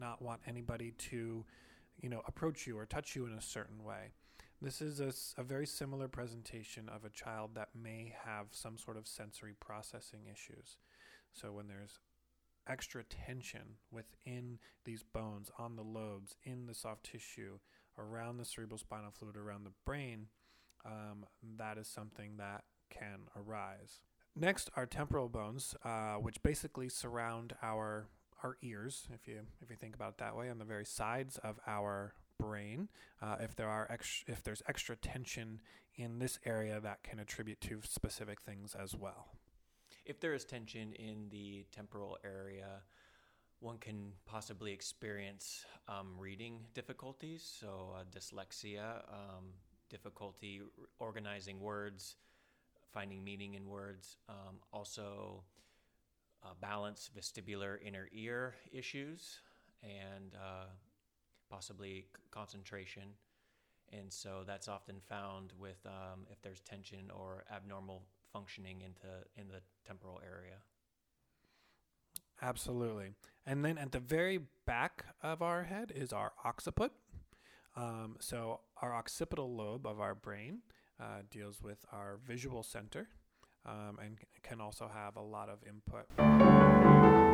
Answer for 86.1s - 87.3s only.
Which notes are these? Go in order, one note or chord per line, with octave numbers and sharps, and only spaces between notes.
D2 D5
D3 G3 C#5
D2 B4
D3 G3
E2 A4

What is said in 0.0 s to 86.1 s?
not want anybody to, you know, approach you or touch you in a certain way. This is a, a very similar presentation of a child that may have some sort of sensory processing issues. So when there's extra tension within these bones, on the lobes, in the soft tissue, around the cerebral spinal fluid, around the brain, um, that is something that can arise. Next are temporal bones, uh, which basically surround our our ears, if you if you think about it that way, on the very sides of our brain. Uh, if there are ex- if there's extra tension in this area, that can attribute to specific things as well if there is tension in the temporal area, one can possibly experience um, reading difficulties, so uh, dyslexia, um, difficulty organizing words, finding meaning in words, um, also uh, balance, vestibular inner ear issues, and uh, possibly c- concentration. And so that's often found with um, if there's tension or abnormal functioning into in the temporal area. Absolutely. And then at the very back of our head is our occiput. Um, so our occipital lobe of our brain uh, deals with our visual center um, and can also have a lot of input